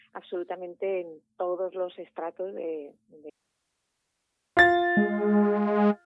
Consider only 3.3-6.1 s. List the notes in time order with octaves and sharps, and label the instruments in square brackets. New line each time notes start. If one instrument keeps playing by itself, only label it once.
[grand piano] F4 A6
[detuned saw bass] G#3